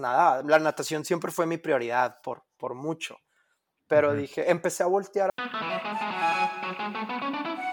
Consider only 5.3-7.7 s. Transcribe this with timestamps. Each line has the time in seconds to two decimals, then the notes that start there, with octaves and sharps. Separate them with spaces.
5.39 B3
5.54 A3
5.62 E3
5.69 F#3 E5
5.85 G#3
5.93 A5
6.02 G#3
6.11 F#3
6.16 G#5
6.22 E3
6.32 F#3
6.63 F#3
6.80 G#3
6.95 A3
7.10 B3
7.22 C#4
7.34 D4
7.46 E4
7.57 F#5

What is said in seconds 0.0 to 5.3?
nadaba. La natación siempre fue mi prioridad por, por mucho. Pero dije, empecé a voltear